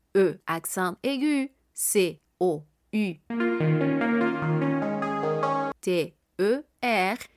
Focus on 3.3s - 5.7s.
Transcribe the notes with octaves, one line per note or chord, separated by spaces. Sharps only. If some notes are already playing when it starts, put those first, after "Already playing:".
Already playing: A#3
F4
D#3
C#4
A#3
F4
D#3
C#4
G#3
G#4
D#3
C#4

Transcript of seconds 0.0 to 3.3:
e, accent aigu, c, o, u,